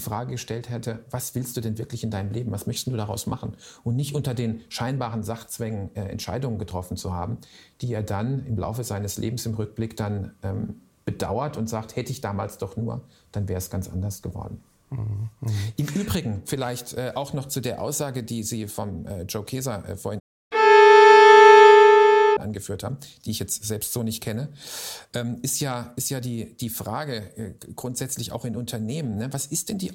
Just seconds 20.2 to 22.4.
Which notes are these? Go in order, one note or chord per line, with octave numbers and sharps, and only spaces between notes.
G#4 A4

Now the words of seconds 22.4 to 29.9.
angeführt haben, die ich jetzt selbst so nicht kenne, ähm, ist ja ist ja die die Frage äh, grundsätzlich auch in Unternehmen. Ne? Was ist denn die